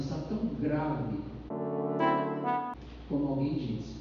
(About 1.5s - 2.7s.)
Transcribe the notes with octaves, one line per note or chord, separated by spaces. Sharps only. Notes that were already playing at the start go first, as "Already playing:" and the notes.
Already playing: F#2 D3 A3
C4 E4
B3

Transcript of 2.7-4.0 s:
como alguém diz,